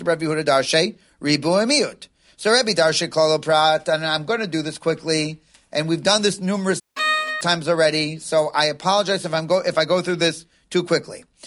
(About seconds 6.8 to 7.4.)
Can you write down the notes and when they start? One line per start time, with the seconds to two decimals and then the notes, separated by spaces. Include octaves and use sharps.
6.97 D#5